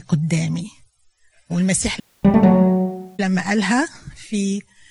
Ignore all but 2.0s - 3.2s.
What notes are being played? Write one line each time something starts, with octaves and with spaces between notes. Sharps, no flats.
G3
A3
F#3